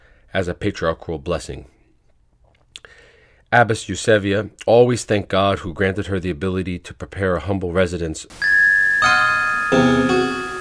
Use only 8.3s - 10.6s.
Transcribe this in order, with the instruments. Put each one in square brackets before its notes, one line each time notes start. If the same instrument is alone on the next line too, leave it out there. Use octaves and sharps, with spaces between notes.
[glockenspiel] G#6 A6
[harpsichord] D#5 F#5 C6 [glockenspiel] D#6 F6 D#7
[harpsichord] E2 C3
F#4